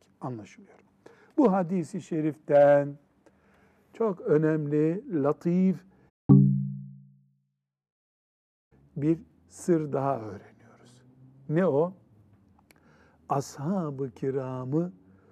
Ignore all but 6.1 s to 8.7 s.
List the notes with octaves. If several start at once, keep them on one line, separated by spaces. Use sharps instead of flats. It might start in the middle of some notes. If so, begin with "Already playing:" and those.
C#3 G3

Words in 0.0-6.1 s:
anlaşılıyor. Bu hadisi şeriften çok önemli, latif